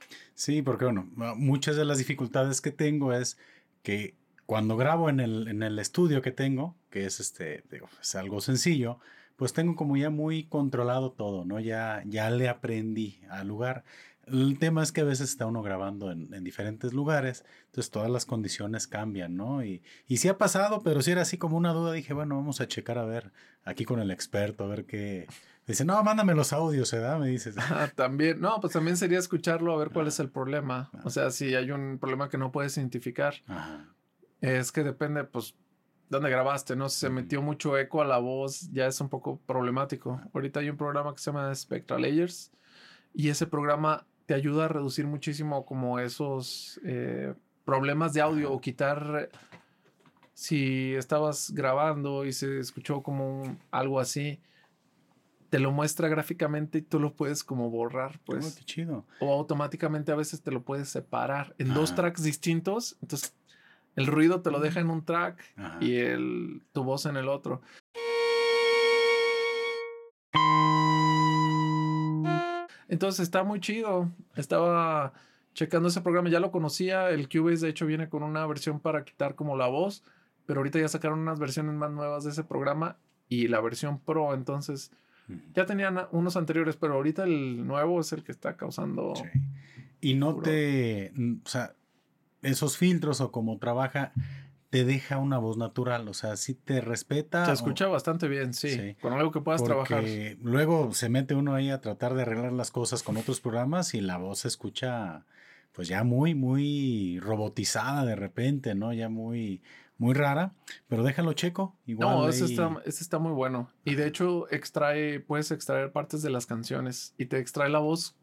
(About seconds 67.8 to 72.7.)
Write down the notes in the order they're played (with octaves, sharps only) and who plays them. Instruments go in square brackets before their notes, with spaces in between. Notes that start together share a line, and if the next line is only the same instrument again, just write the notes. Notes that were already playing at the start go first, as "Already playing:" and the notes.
[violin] A#4 C#6
[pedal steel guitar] D#3 C6 [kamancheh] B5
[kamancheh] F4